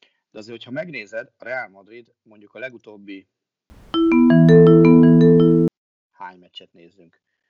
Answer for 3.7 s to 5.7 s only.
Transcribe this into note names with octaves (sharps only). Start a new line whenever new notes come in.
E4
B3
E3
A4
E4
B3
E3
A4
E4